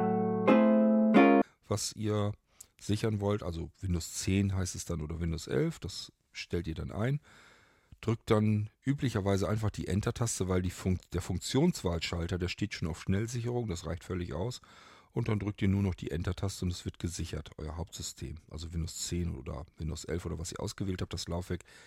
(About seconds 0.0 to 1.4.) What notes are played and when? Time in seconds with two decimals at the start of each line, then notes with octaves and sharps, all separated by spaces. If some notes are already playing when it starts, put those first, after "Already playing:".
Already playing: A2 F#3 A3
0.48 A3 C4 E4 G#4 C5
1.14 G#3 C#4 F4 A#4